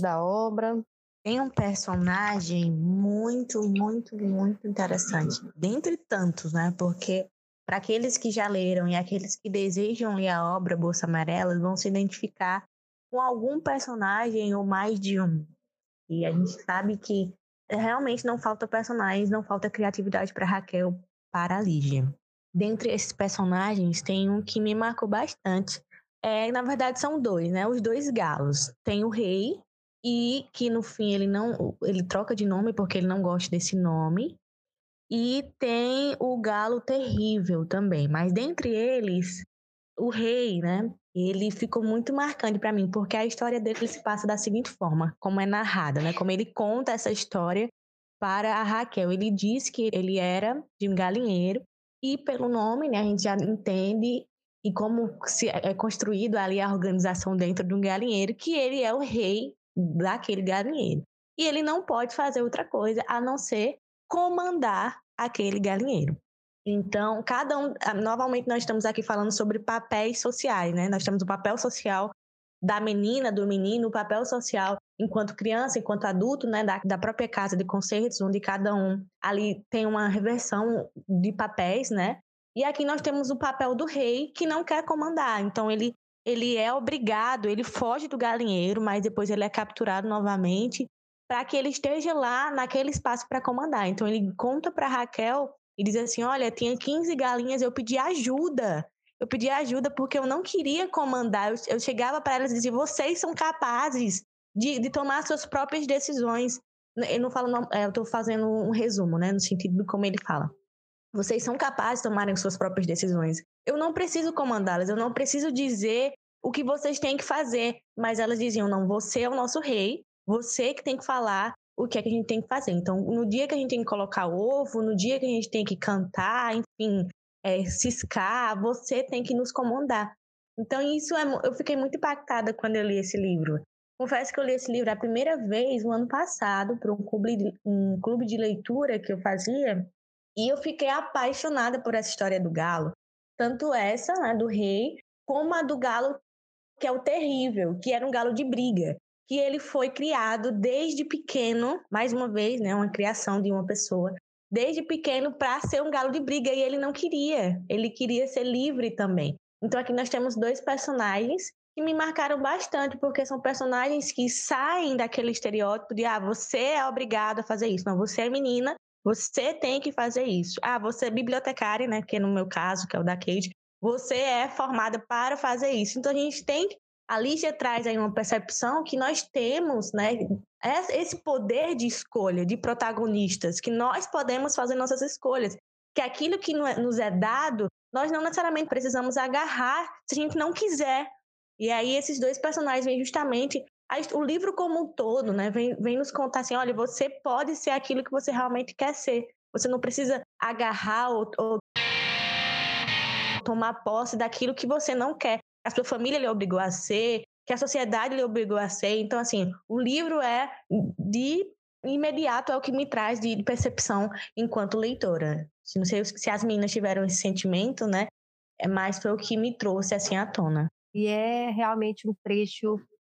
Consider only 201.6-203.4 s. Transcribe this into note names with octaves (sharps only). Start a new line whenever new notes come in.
A#3 C4
A2 D#4